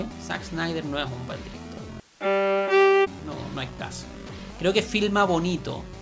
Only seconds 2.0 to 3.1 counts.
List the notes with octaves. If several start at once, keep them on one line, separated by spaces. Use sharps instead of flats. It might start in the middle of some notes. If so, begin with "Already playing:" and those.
G3
G4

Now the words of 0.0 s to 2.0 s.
Sí. Zack Snyder no es un buen director,